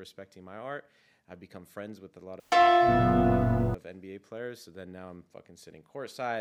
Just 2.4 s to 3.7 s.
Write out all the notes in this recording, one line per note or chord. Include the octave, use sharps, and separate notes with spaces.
F4 E5
F#1 A#2 B3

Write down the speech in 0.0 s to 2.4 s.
respecting my art. I've become friends with a lot